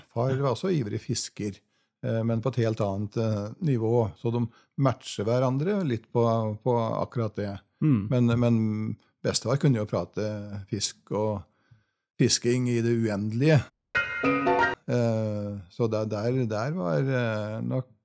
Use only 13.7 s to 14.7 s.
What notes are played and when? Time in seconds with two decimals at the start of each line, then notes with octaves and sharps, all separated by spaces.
13.95 F6 F#6 A#6 C7 D#7
14.23 C#3 B4 D#6 D7 E7
14.46 F#4 B4 F5 A5
14.59 A#5 F6 G6 A#6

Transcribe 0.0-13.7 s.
Far var også ivrig fisker, eh, men på et helt annet eh, nivå. Så de matcher hverandre litt på, på akkurat det. Mm. Men, men bestefar kunne jo prate fisk og fisking i det uendelige.